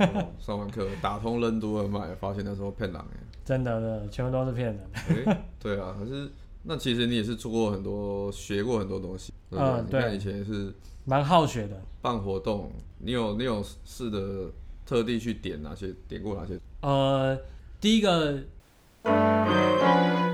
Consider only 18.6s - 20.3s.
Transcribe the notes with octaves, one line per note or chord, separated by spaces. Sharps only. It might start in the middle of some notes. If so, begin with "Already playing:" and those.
G2 A3 B4
D#3 F#3 C5 G6
F3 C#4 D4 F#4 B4